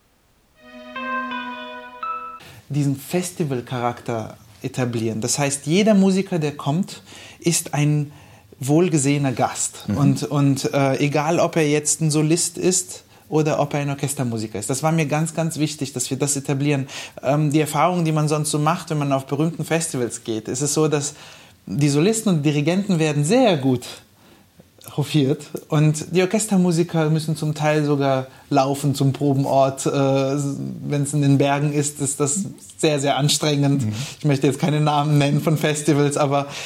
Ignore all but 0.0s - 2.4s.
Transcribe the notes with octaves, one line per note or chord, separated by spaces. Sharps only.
B3 D#5
C5
B4
E6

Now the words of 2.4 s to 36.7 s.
diesen Festivalcharakter etablieren. Das heißt, jeder Musiker, der kommt, ist ein wohlgesehener Gast. Mhm. Und, und äh, egal, ob er jetzt ein Solist ist oder ob er ein Orchestermusiker ist. Das war mir ganz, ganz wichtig, dass wir das etablieren. Ähm, die Erfahrungen, die man sonst so macht, wenn man auf berühmten Festivals geht, ist es so, dass die Solisten und Dirigenten werden sehr gut hofiert und die Orchestermusiker müssen zum Teil sogar laufen zum Probenort. Äh, wenn es in den Bergen ist, ist das sehr, sehr anstrengend. Mhm. Ich möchte jetzt keine Namen nennen von Festivals, aber